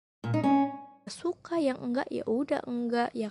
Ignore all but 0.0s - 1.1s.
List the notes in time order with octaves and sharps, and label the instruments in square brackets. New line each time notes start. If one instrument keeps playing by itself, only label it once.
[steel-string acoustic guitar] A#2
D#4
C#4